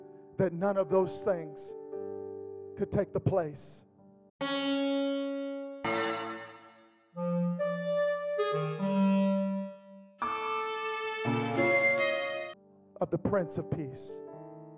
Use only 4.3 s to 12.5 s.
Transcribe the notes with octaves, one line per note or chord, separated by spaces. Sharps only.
C#4
A2
F3
D5
G#4
D#3
G3
A4 D6
A#2 C#3
F4 C#5 C7
D#5